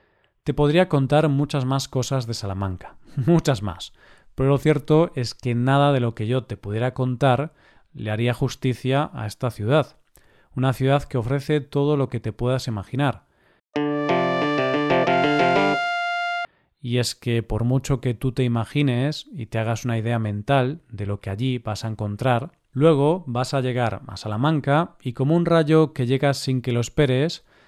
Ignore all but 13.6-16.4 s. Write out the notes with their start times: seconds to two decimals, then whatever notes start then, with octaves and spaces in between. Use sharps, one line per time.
13.76 D3 D5
14.09 C3 F3
14.42 D3
14.58 C3
14.74 D3
14.90 C3 F3
15.07 C3 F3 F5
15.24 D3
15.39 C3 F3
15.56 D3 G3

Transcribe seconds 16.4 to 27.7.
Y es que por mucho que tú te imagines y te hagas una idea mental de lo que allí vas a encontrar, luego vas a llegar a Salamanca y como un rayo que llegas sin que lo esperes,